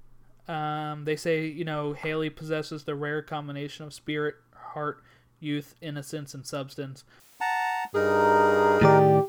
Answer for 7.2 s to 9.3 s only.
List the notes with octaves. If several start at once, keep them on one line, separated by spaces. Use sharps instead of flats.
F#5 A5 A#5
G2 D#4 G#4 A#4
A2 D#3 G4 D5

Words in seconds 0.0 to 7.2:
Um, they say, you know, Halle possesses the rare combination of spirit, heart, youth, innocence, and substance,